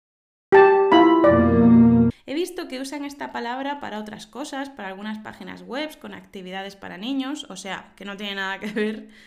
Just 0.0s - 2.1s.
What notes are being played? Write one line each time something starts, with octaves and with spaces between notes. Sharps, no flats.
G4 A5
E4 F4 B5
F2 B2 A#3 D5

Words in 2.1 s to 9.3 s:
He visto que usan esta palabra para otras cosas, para algunas páginas web con actividades para niños, o sea, que no tiene nada que ver